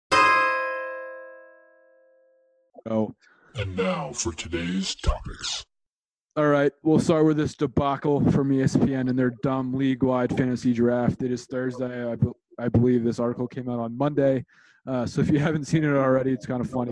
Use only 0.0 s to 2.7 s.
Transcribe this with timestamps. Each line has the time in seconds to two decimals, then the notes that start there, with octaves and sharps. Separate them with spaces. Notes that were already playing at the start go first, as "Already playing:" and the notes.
0.12 E4 C5 D#5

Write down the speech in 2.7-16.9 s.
show. And now for today's topics. All right, we'll start with this debacle from ESPN and their dumb league-wide fantasy draft. It is Thursday. I, be- I believe this article came out on Monday. Uh, so if you haven't seen it already, it's kind of funny.